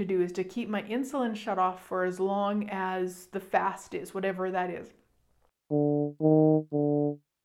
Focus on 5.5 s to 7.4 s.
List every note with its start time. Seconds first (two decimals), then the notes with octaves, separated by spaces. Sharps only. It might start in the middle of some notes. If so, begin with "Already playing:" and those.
5.71 D3
6.21 D#3
6.73 D3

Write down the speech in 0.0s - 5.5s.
do is to keep my insulin shut off for as long as the fast is, whatever that is.